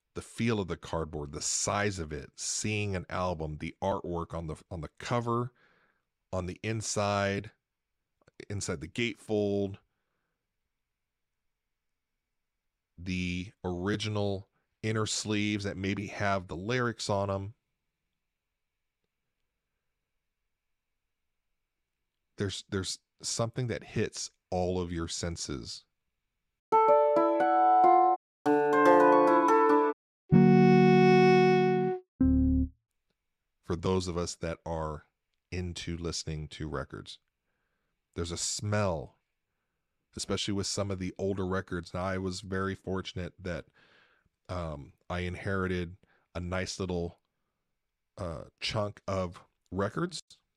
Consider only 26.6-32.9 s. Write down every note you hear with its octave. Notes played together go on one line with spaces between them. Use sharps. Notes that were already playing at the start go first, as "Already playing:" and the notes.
A4
D5
E4
F#5
F4
D3
C5
F3
B4
C#6
E4
A4
D4
D3 F#3 A#3 F#4
D1 C4